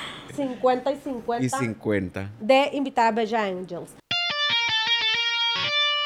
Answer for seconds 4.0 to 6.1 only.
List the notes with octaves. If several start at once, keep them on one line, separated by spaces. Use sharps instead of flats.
F5
D5
A#4
A4
A#4
A4
A#4
C#5
D5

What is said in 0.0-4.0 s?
50 y 50. Y 50. de invitar a Bella Angels.